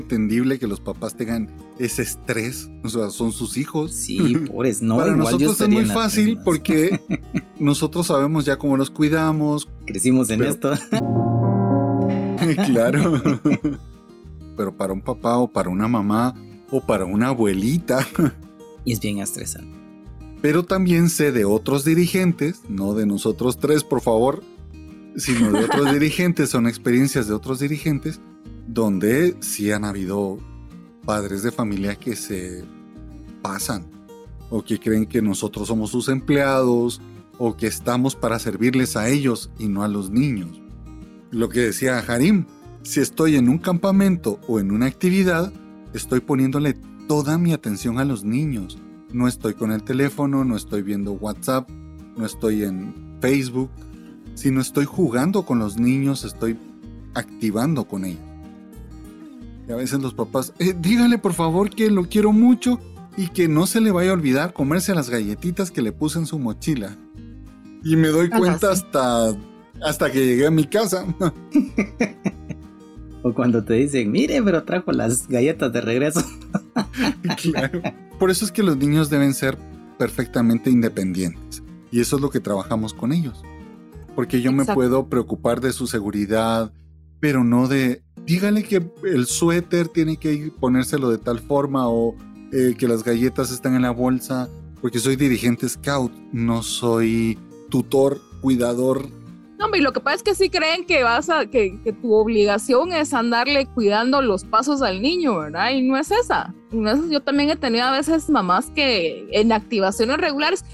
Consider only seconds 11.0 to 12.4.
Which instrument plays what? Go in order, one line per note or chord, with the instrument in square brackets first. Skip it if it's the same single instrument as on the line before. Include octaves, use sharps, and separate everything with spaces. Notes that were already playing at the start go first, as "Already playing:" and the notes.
Already playing: [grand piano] A#2 G3 C#4
A#2
G3
C#4
G3